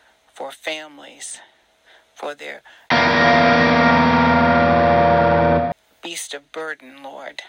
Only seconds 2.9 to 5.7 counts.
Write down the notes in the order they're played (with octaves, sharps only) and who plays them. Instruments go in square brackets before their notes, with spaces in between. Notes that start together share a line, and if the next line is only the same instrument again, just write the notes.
[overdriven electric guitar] E2 A#3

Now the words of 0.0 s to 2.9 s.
for families, for their